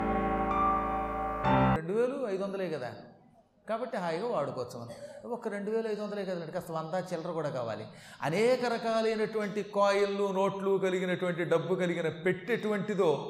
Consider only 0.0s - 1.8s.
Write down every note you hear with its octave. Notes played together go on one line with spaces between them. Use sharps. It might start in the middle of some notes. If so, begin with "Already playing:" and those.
Already playing: A1 A2 G3
D6
C2 C3 G3 A5